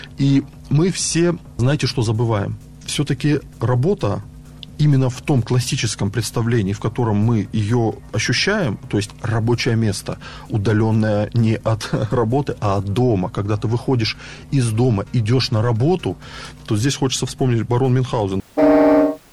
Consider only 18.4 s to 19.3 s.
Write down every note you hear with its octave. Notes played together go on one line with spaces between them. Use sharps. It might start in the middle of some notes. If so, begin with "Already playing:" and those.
C3 D#3 C#4 D4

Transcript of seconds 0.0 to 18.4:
И мы все, знаете, что забываем? Все-таки работа именно в том классическом представлении, в котором мы ее ощущаем, то есть рабочее место, удаленное не от работы, а от дома, когда ты выходишь из дома, идешь на работу, то здесь хочется вспомнить барон Мюнхгаузен.